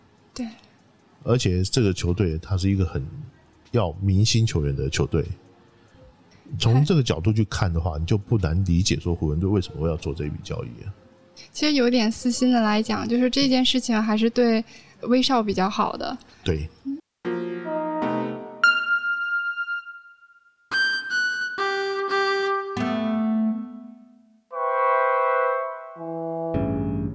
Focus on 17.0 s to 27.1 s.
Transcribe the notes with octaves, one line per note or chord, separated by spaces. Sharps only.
F3 F#3 A#3
D#4
C3 A3 B3
F6
G6
F#6
G4
G4
A3 B3
B4 C5 E5 G5 C#6
E3
A1 G2 C#3